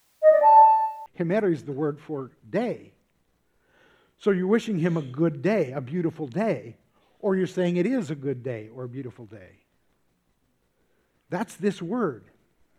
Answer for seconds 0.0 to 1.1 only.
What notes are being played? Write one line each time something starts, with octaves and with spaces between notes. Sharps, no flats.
D#5
D5
A5